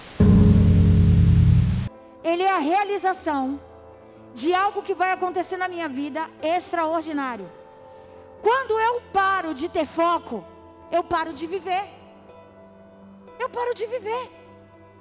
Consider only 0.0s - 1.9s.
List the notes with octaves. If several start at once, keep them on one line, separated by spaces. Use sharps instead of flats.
E1 B1 F#2 G#3